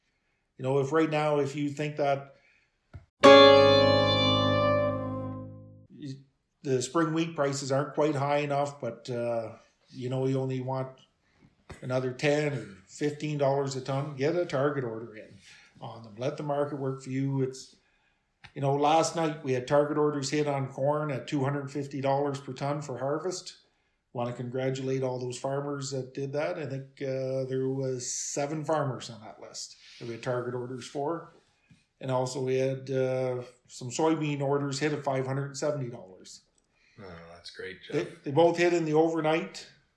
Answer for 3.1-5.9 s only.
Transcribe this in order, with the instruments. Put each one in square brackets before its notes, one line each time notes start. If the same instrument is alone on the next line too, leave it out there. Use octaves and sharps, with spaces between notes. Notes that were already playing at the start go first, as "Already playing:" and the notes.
[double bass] G#1 C4 [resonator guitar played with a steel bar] C#4 G#4 [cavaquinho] C#5 [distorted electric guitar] D5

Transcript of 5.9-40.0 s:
the spring wheat prices aren't quite high enough, but uh, you know you only want another ten or fifteen dollars a ton, get a target order in on them. Let the market work for you. It's you know, last night we had target orders hit on corn at two hundred and fifty dollars per ton for harvest. Want to congratulate all those farmers that did that. I think uh, there was seven farmers on that list that we had target orders for. And also we had uh, some soybean orders hit at five hundred and seventy dollars. Oh, that's great. They, they both hit in the overnight,